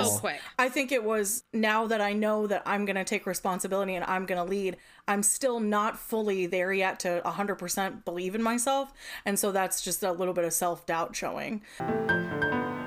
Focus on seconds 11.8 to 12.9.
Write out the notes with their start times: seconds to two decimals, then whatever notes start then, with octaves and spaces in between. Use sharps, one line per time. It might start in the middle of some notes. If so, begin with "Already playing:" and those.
Already playing: C3 E3
11.88 A3
12.09 F3 G6
12.31 D3
12.42 G6
12.52 B3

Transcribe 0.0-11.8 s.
So quick. I think it was now that I know that I'm going to take responsibility and I'm going to lead. I'm still not fully there yet to 100% believe in myself, and so that's just a little bit of self doubt showing.